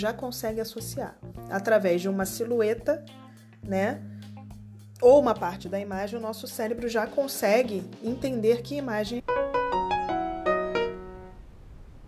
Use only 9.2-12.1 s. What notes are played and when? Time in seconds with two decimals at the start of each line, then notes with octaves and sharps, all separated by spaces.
9.28 B4
9.36 C#4 C#5
9.54 B4
9.72 F#3 A#5
9.91 G#5
10.09 E4 F#5
10.46 F#3 D#5
10.75 A#4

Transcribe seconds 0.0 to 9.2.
já consegue associar através de uma silhueta, né? Ou uma parte da imagem, o nosso cérebro já consegue entender que imagem